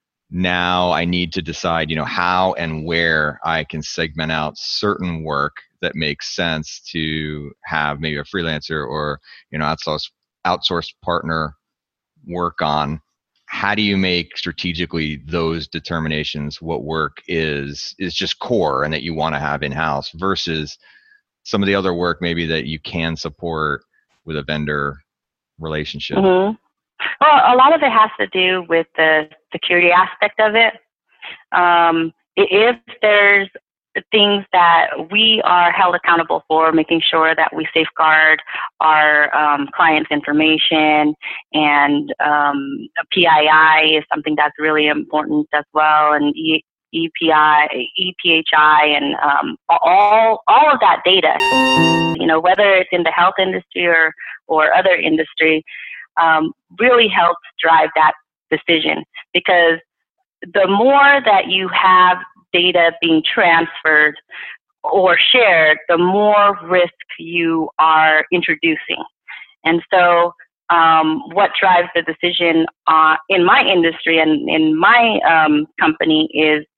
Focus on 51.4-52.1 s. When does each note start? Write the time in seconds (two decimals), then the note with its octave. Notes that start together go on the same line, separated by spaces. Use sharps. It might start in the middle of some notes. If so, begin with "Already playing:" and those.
Already playing: G4 A#5
51.52 C4
51.76 E3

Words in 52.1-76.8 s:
You know, whether it's in the health industry or or other industry, um, really helps drive that decision because the more that you have data being transferred or shared, the more risk you are introducing. And so, um, what drives the decision uh, in my industry and in my um, company is